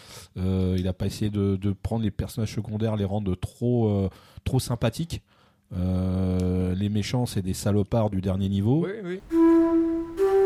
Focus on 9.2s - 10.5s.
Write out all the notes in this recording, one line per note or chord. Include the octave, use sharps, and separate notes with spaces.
E4
G4